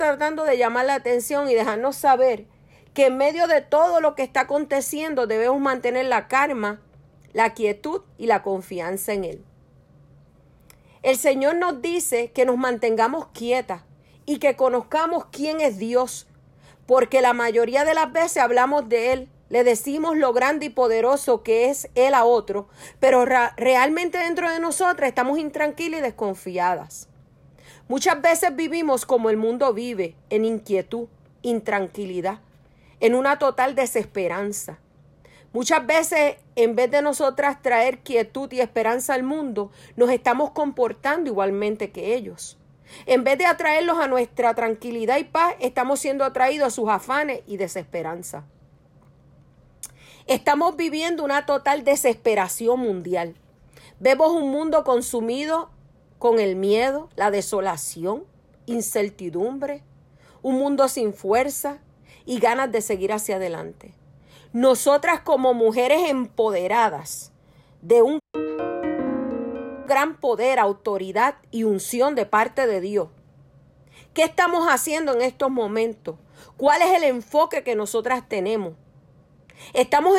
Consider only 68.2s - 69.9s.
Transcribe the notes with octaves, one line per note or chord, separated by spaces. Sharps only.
D#4 A#4
F4 C#5
D#4 F4
C4
A#3 C#4
A#4
C#5